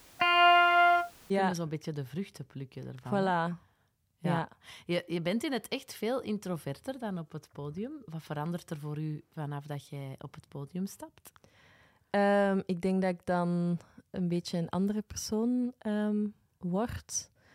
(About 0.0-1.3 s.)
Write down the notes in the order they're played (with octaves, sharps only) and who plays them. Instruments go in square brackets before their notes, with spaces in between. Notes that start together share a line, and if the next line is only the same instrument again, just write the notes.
[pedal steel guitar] F4 [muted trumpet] F5